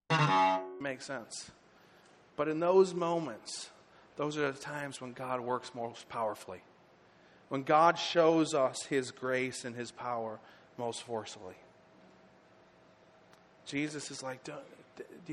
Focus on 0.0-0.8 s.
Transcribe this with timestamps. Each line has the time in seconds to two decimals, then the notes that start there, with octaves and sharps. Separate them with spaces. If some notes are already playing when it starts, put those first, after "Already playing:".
0.10 D#3
0.19 D3
0.27 F#2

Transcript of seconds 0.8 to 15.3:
make sense. But in those moments, those are the times when God works most powerfully. When God shows us His grace and His power most forcefully. Jesus is like, do, do